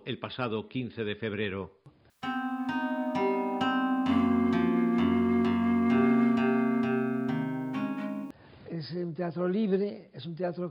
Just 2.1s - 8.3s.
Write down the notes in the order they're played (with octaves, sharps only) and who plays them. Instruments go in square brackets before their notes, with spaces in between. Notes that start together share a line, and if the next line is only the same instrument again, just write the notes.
[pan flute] B3 [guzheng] C4
[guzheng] D#4
G3
C4
[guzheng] F#2 [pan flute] A#3
[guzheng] F3
F#2
F#2
C3
C3
C3
D#3
[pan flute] G#3 [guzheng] C#4
[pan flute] G#3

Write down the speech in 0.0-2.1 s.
el pasado 15 de febrero.